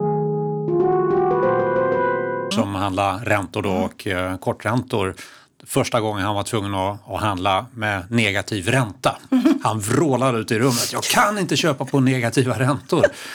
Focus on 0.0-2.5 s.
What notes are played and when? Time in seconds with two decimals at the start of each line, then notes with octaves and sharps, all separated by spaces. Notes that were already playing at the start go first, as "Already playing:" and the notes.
Already playing: D#3 F#3 A3 G#4
0.68 F4
0.80 F#4
0.92 G4
1.10 G4
1.17 F#4
1.31 B4
1.42 A#2 F#3 A#3 C5
1.59 B4
1.76 C5
1.92 B4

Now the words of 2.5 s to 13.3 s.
som handlar räntor då och eh, korträntor första gången han var tvungen att, att handla med negativ ränta. Han vrålade ut i rummet. Jag kan inte köpa på negativa räntor.